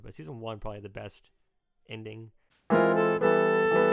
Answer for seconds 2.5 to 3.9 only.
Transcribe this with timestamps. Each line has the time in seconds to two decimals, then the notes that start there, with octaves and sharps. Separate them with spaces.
2.70 E3 G#3 C4 F4 A#4
2.95 A4
3.21 E3 G3 B3 A4
3.71 E3 G3 B3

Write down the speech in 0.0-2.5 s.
But season one probably the best ending.